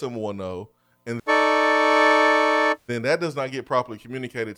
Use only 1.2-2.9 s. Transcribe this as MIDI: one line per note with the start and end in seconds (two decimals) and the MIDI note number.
1.28 2.72 63
1.28 2.72 69
1.28 2.72 74
1.28 2.72 85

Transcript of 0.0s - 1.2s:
someone know, and